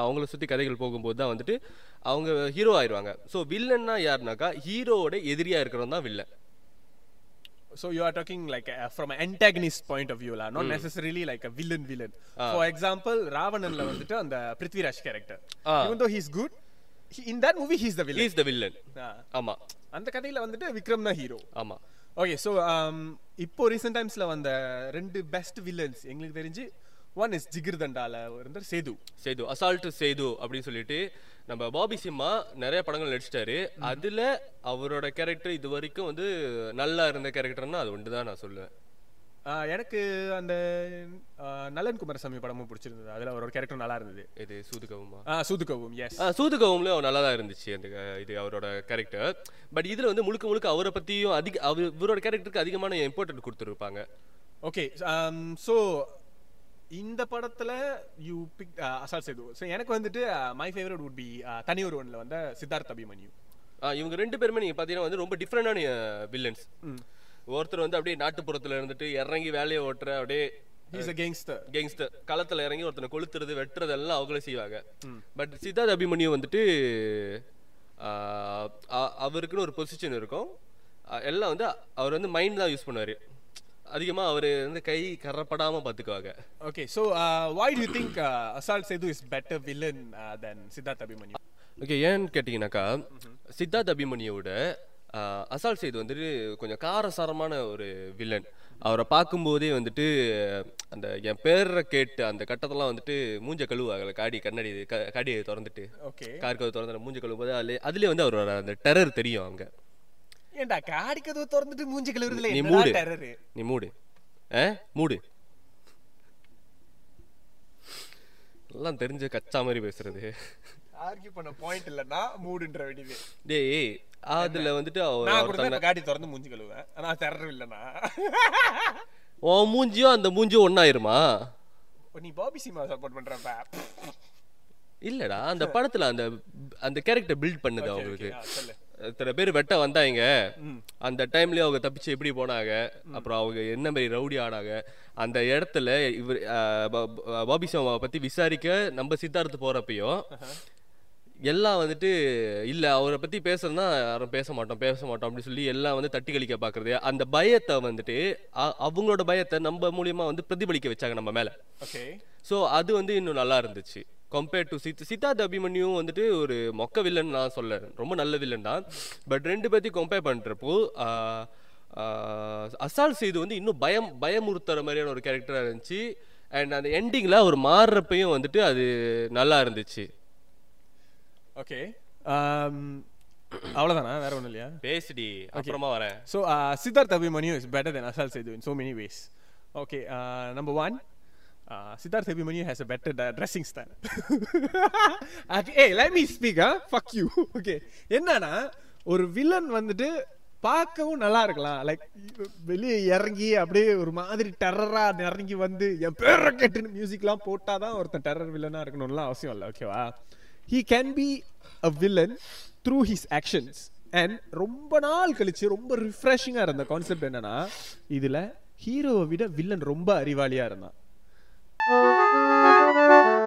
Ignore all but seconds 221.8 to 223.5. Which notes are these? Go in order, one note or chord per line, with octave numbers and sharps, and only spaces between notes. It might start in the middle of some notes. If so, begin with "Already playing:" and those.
Already playing: A5
B3
F#4
G#4
C#4
G#4
F#4 G#5
D4 A5
B5
D4 A5
F#4 A5
A3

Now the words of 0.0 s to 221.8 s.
அவங்கள சுத்தி கதைகள் போகும்போது தான் வந்துட்டு அவங்க ஹீரோ ஆயிடுவாங்க. ஸோ வில்லன்னா யாருனாக்கா ஹீரோவோட எதிரியா இருக்கிறவன் தான் villain So you are talking like uh, from an antagonist point of view la, not necessarily like a villain villain. For example, ராவணன்ல வந்துட்டு அந்த Prithviraj character Ah. even though he's good he, in that movie he's the villain. Is the villain Ah. ஆமா அந்த கதையில வந்துட்டு விக்ரம் தான் hero ஆமா okay so இப்போ ரீசெண்ட் டைம்ஸ்ல வந்த ரெண்டு பெஸ்ட் வில்லன்ஸ் எங்களுக்கு தெரிஞ்சு ஒன் இஸ் ஜிகிர் தண்டால இருந்த சேது சேது அசால்ட் சேது அப்படின்னு சொல்லிட்டு நம்ம பாபி சிம்மா நிறைய படங்கள் நடிச்சிட்டாரு. அதுல அவரோட கேரக்டர் இது வரைக்கும் வந்து நல்லா இருந்த கேரக்டர்னா அது ஒன்று தான் நான் சொல்லுவேன். எனக்கு அந்த நலன் குமாரசாமி படமும் பிடிச்சிருந்தது. அதுல அவரோட கேரக்டர் நல்லா இருந்தது. இது சூதுகவுமா? ஆ சூதுகவும் எஸ் சூதுகவும்ல அவர் நல்லா தான் இருந்துச்சு அந்த இது அவரோட கேரக்டர் பட் இதுல வந்து முழுக்க முழுக்க அவரை பத்தியும் அதிக அவர் இவரோட கேரக்டருக்கு அதிகமான இம்பார்ட்டன்ட் கொடுத்துருப்பாங்க. ஓகே ஸோ இந்த படத்துல you pick Asal Sethu so எனக்கு வந்துட்டு மை ஃபேவரட் வுட் பி தனி ஒருவன்ல வந்த சித்தார்த் அபிமன்யு இவங்க ரெண்டு பேருமே நீங்க பாத்தீங்கன்னா வந்து ரொம்ப டிஃப்ரெண்டான வில்லன்ஸ் ஒருத்தர் வந்து அப்படியே நாட்டுப்புறத்துல இருந்துட்டு இறங்கி வேலையை ஓட்டுற அப்படியே அ கேங்ஸ்டர் கேங்ஸ்டர் களத்துல இறங்கி ஒருத்தனை கொளுத்துறது வெட்டுறது எல்லாம் அவங்களே செய்வாங்க. பட் சித்தார்த் அபிமன்யு வந்துட்டு அ- அவருக்குன்னு ஒரு பொசிஷன் இருக்கும். எல்லாம் வந்து அவர் வந்து மைண்ட் தான் யூஸ் பண்ணுவாரு. அதிகமா அவர் வந்து கை கரப்படாம பாத்துக்குவாங்க. Okay so why do you think Asal Sethu is better villain then Siddharth Abhimanyu okay ஏன்னு கேட்டிங்கனாக்கா சித்தார்த் அபிமன்யுவோட ஆஹ், அசால் செய்து வந்துட்டு கொஞ்சம் காரசாரமான ஒரு வில்லன் அவரை பார்க்கும்போதே வந்துட்டு அந்த என் பேரை கேட்டு அந்த கட்டத்தெல்லாம் வந்துட்டு மூஞ்ச கழுவாங்கல்ல காடி கண்ணாடி க- காடியை திறந்துட்டு. ஓகே கார் கதவு திறந்து மூஞ்ச கழுவும் போது அதுல அதுலயே வந்து அவரோட அந்த டெரர் தெரியும் அங்க. ஏன்டா காடி கதவு திறந்துட்டு மூஞ்சி கழுவுறதுல நீ மூடு. நீ மூடு. ஆ மூடு. எல்லாம் தெரிஞ்ச கச்சா மாதிரி பேசுறது. ஆர்கியூ பண்ண பாயிண்ட் இல்லனா மூடுன்ற வேண்டியது டேய் அதுல வந்துட்டு நான் கூட திறந்து மூஞ்சி கழுவேன் ஆனா டெரர் இல்லனா உன் மூஞ்சியும் அந்த மூஞ்சியும் ஒன்னாயிருமா நீ பாபி சினிமா சப்போர்ட் பண்றப்ப. இல்லடா அந்த படத்துல அந்த அந்த கேரக்டர் பில்ட் பண்ணுது அவங்களுக்கு. இத்தனை பேர் வெட்ட வந்தாங்க அந்த டைம்லயே அவங்க தப்பிச்சு எப்படி போனாங்க? அப்புறம் அவங்க என்ன மாதிரி ரவுடி ஆனாங்க? அந்த இடத்துல இவர் பாபி சிம்மாவை பத்தி விசாரிக்க நம்ம சித்தார்த்து போறப்பையும் எல்லாம் வந்துட்டு இல்ல அவரை பத்தி பேசுறதுனா யாரும் பேச மாட்டோம் பேச மாட்டோம் அப்படின்னு சொல்லி எல்லாம் வந்து தட்டி கழிக்க பாக்குறது. அந்த பயத்தை வந்துட்டு அவங்களோட பயத்தை நம்ம மூலியமா வந்து பிரதிபலிக்க வச்சாங்க நம்ம மேல. ஓகே. ஸோ அது வந்து இன்னும் நல்லா இருந்துச்சு. கம்பேர்ட் டு சித் சித்தார்த் அபிமன்யும் வந்துட்டு ஒரு மொக்க வில்லன் நான் சொல்ல ரொம்ப நல்ல வில்லன் தான். பட் ரெண்டு பேர்த்தையும் கம்பேர் பண்ணுறப்போ அசால் செய்து வந்து இன்னும் பயம் பயமுறுத்துற மாதிரியான ஒரு கேரக்டராக இருந்துச்சு. அண்ட் அந்த எண்டிங்கில் அவர் மாறுறப்பையும் வந்துட்டு அது நல்லா இருந்துச்சு. ஓகே அவ்வளவுதானா? வேற ஒண்ணும் இல்லையா? பேசுடி. அப்புறமா வரேன். Abhimanyu is better than Asal Sedu in so many ways. Okay, uh, number one, uh, Uh, Siddharth Abhimanyu has a better dressing style style. Let me speak ah fuck you okay என்னன்னா ஒரு villain வந்துட்டு பார்க்கவும் நல்லா இருக்கலாம். Like வெளியே இறங்கி அப்படியே ஒரு மாதிரி டெரரா இறங்கி வந்து என் பேரை கேட்டுன்னு மியூசிக்லாம் போட்டாதான் ஒருத்தன் டெரர் வில்லனாக இருக்கணும்லாம் அவசியம் இல்லை ஓகேவா he can be a villain through his actions and ரொம்ப நாள் கழிச்சு ரொம்ப ரிஃப்ரெஷிங்காக இருந்த கான்செப்ட் என்னன்னா இதில் ஹீரோவை விட வில்லன் ரொம்ப அறிவாளியாக இருந்தான்.